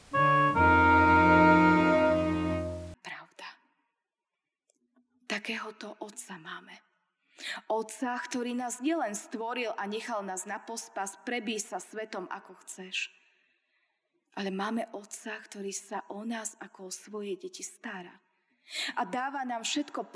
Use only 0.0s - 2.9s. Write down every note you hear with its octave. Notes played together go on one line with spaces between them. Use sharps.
D3 C#5
F2 D#4 A#4